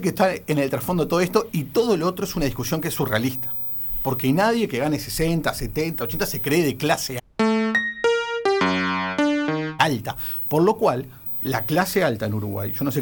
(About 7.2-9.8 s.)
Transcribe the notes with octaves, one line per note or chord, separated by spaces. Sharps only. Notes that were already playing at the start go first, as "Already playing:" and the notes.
A3
A#6
A#4
G4
F#2
D4
D#3